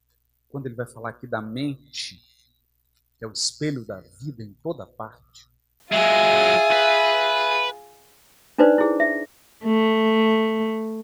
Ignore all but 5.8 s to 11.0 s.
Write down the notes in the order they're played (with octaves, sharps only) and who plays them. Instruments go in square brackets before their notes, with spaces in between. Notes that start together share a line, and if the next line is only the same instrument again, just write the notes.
[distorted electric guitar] F#3 G#3 [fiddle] F4 G#4 [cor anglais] E5
[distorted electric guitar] B4
[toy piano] D4 D#4 B4 C5 D5
E4 G#4
E5
[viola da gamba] A3